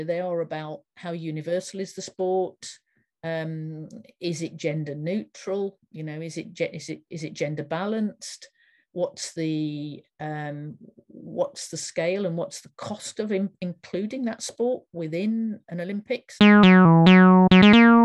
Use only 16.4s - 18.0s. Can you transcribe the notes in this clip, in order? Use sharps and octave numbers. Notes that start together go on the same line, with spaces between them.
G#3
F#3
E3
F#3
F#3
G#3
A#3